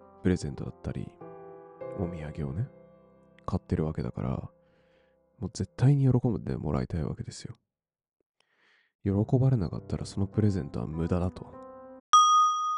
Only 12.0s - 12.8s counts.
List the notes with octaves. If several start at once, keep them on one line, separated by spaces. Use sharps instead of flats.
D#6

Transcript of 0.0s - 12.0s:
プレゼントだったり、お土産をね、買ってるわけだから、もう絶対に喜んでもらいたいわけですよ。喜ばれなかったらそのプレゼントは無駄だと